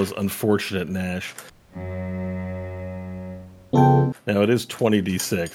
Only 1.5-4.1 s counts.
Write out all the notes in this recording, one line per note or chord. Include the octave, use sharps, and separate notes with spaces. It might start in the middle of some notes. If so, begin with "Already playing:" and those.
F#2 F#3
F2 C#3 B3 A4 G5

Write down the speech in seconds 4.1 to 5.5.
Now it is 20d6,